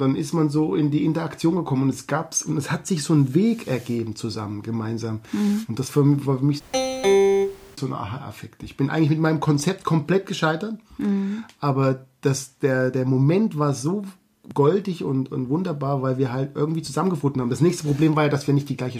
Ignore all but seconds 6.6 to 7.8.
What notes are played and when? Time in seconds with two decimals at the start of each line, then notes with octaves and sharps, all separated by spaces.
6.74 C4
7.04 G3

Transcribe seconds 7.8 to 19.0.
so ein Aha-Effekt. Ich bin eigentlich mit meinem Konzept komplett gescheitert. Mhm. Aber das, der, der Moment war so goldig und, und wunderbar, weil wir halt irgendwie zusammengefunden haben. Das nächste Problem war ja, dass wir nicht die gleiche